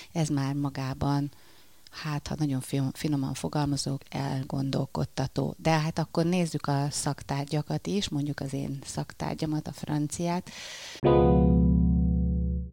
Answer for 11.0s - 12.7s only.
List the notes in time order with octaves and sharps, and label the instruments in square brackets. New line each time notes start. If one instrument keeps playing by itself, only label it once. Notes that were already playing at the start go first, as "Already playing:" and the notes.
[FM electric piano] C#2 B2 F3 G#3 B3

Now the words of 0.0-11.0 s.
ez már magában hát ha nagyon finoman fogalmazok, elgondolkodtató. De hát akkor nézzük a szaktárgyakat is, mondjuk az én szaktárgyamat, a franciát,